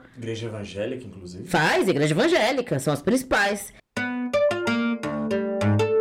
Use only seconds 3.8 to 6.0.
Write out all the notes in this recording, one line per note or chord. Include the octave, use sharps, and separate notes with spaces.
B3
D5
F4
A#3
D2
G3
G#2
A4